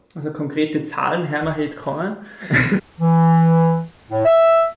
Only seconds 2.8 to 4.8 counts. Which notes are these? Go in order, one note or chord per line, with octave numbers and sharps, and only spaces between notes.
E3
A2
E5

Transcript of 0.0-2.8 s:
Also konkrete Zahlen haben wir heute kommen.